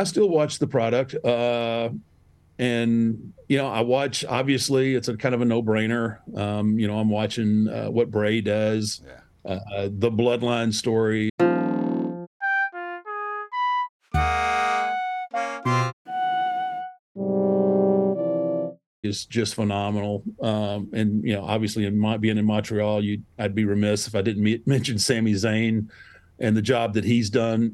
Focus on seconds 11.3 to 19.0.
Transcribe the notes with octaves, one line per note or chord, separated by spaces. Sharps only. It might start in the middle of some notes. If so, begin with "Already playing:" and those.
D#1 F3
G5
F4
G#4
B5
D#2 G#3 A#3 F#5 D#6
A#3 C#4 F5
B2 C4 F4 G4 C6
F#5
G#2 C3 F#3 G3
C3 E3 F3 C4 E4 D5